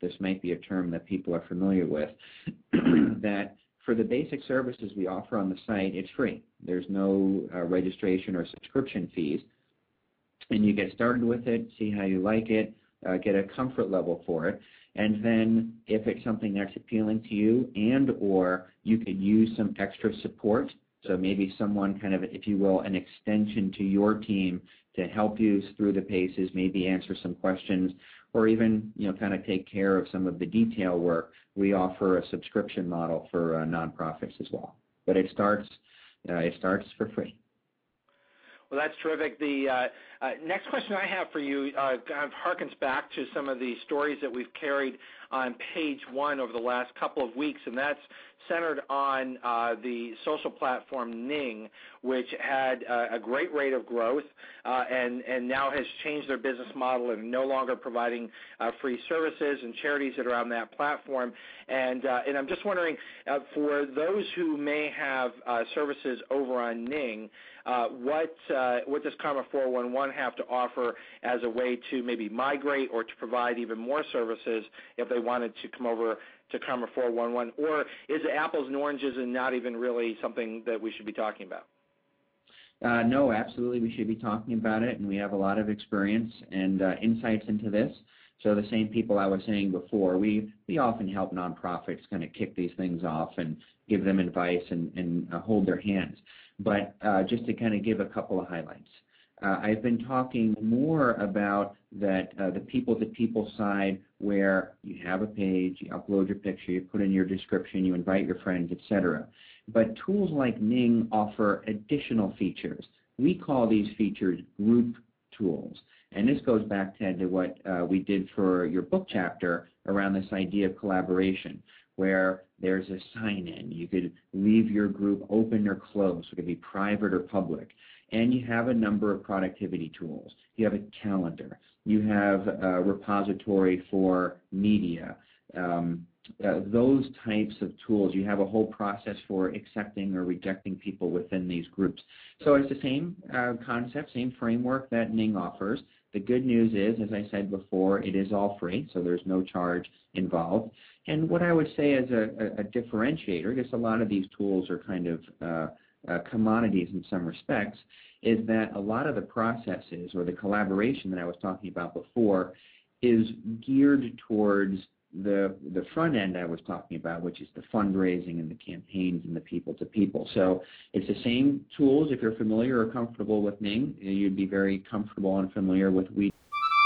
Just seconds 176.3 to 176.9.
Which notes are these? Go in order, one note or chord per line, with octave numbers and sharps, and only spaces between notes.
D6
E6
D6